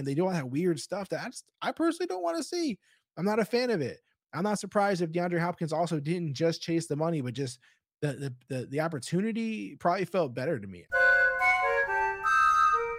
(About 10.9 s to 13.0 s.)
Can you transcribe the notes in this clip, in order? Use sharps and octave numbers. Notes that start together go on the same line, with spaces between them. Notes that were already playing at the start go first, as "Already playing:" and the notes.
C5 C#5 F5 F#6
F#5 C6
A#4 C#5
G4 A5
D#6 E6 G6
A#4